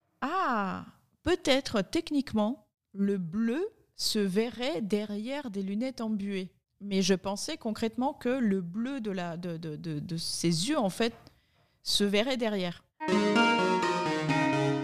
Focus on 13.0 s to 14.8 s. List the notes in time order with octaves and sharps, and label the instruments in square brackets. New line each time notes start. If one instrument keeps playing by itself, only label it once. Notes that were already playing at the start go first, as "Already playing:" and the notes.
Already playing: [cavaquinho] D#4
[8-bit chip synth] F#3
G#3
[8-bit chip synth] A#3 [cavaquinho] A#4
[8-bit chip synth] F#3
[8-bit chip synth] F3 [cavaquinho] D#5
[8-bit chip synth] D#3
[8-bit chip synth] C#3 [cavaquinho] D#4
[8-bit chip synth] C#3